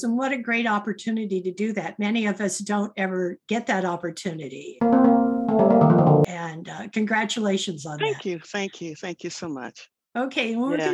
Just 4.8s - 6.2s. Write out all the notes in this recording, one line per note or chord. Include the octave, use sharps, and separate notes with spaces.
A#3
C4
A#3
A3
G3
A#3
D#3
F3
D#3
D3